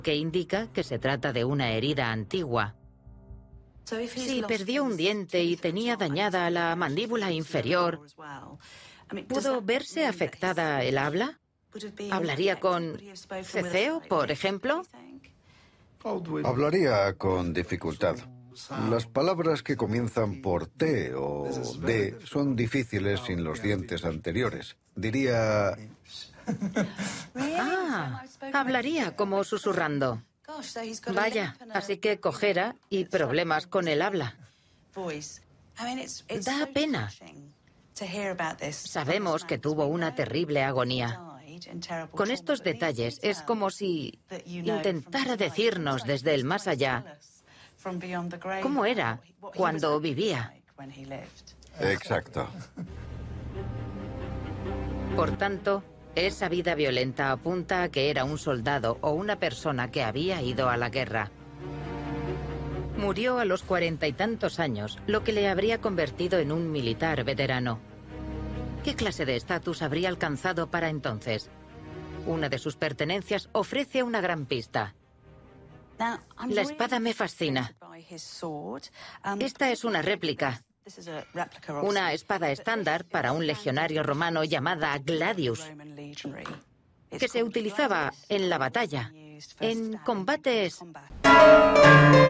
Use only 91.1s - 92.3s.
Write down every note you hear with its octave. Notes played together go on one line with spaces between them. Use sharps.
G2 E3 A3 C#4 E5
D#5
D5
F#2 D3 F3 C#5
C5